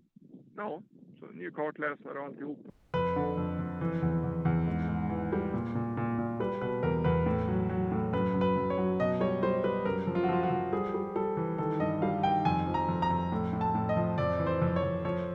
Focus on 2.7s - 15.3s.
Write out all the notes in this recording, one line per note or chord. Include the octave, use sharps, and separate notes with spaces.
F2 B4
D3
F2
F2
E3
E2
E2
E2
G#2
G#2
E3
G3
A#2
A#2
A#2
A#2
G3 B4
B2 B4
E2 A#4
E2 B4
A2
F#3
F#3
A2
F#2 B4
F#2
B4
F#2
C#5
F#3
B2 D#5
G3 C#5
G3 C5
G3 B4
F#2 A#4
F3
F4
F#4
F3 F4
F#4
F3
G3 G#4
G3
G3 A4
E3
D#3 A4
G2 D#5
G3 F5
D#3 G5
F2 G#5
F3
A#5
F2
A#5
F2
A2
A2
A5
A2
D#5
F3
F2 D5
E3
C5
F2
C#5
F2
F3 C#5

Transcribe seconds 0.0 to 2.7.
ja, så ny kartläsare och alltihop.